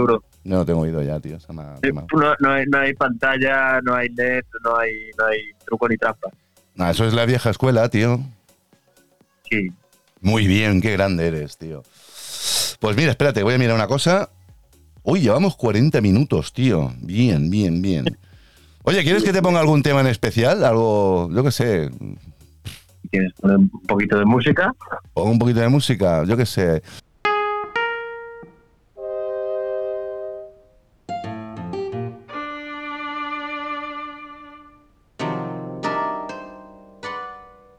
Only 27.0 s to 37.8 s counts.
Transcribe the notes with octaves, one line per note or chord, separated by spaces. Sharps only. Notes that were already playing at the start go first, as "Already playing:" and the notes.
G#4
A#4
G4 C5 D#5
F5
A2
F2
G4
A#2
D4 D5
C3 D#3 F3 F#3 C4
G3 D4 D#4 A#4 D5 E5
C5
B4 D5 F#5 C6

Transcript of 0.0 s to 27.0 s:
duro. Yo no tengo oído ya, tío. Se me ha Sí. No, no hay, no hay pantalla, no hay LED, no hay, no hay truco ni trampa. Nah, eso es la vieja escuela, tío. Sí. Muy bien, qué grande eres, tío. Pues mira, espérate, voy a mirar una cosa. Uy, llevamos 40 minutos, tío. Bien, bien, bien. Oye, ¿quieres que te ponga algún tema en especial? Algo, yo qué sé, quieres poner un poquito de música, o un poquito de música, yo qué sé.